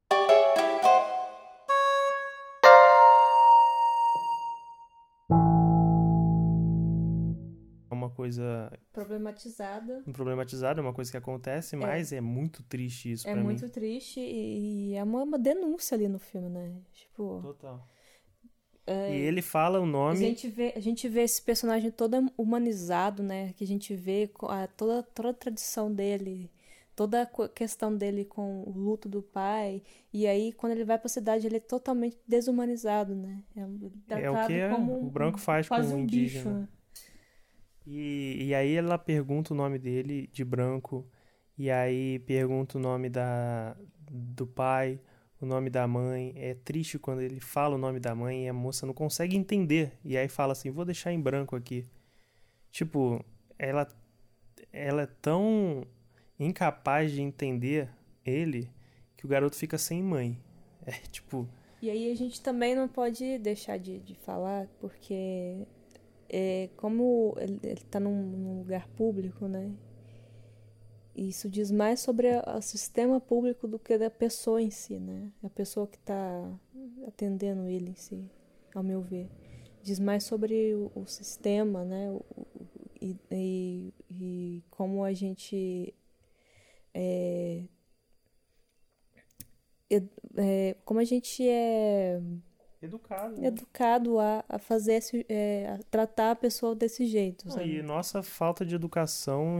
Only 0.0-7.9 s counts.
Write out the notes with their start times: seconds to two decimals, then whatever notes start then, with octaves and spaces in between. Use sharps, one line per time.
0.11 G4 D5 C#6
0.29 G#4 C#5 E5
0.56 E4 G4
0.82 C5 D#5 F#5
1.69 C#5
2.64 C5 D5 F5 A#5
5.30 A1 E3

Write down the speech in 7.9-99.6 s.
uma coisa. Problematizada. Problematizada, é uma coisa que acontece, é. mas é muito triste isso. É muito mim. triste e é uma, uma, denúncia ali no filme, né? Tipo. Total. É, e ele fala o nome. A gente, vê, a gente vê esse personagem todo humanizado, né? Que a gente vê a, toda, toda a tradição dele toda a questão dele com o luto do pai. E aí, quando ele vai pra cidade, ele é totalmente desumanizado, né? É, é o que o branco faz com o um indígena. Bicho? E, e aí ela pergunta o nome dele de branco. E aí pergunta o nome da, do pai, o nome da mãe. É triste quando ele fala o nome da mãe e a moça não consegue entender. E aí fala assim: vou deixar em branco aqui. Tipo, ela, ela é tão incapaz de entender ele que o garoto fica sem mãe. É tipo. E aí a gente também não pode deixar de, de falar, porque é, como ele, ele tá num, num, lugar público, né? Isso diz mais sobre o sistema público do que da pessoa em si, né? A pessoa que está atendendo ele em si, ao meu ver. Diz mais sobre o, o sistema, né? O, e, e, e como a gente é, é, como a gente é educado, né? educado a, a fazer esse, é, a tratar a pessoa desse jeito. Sabe? E nossa falta de educação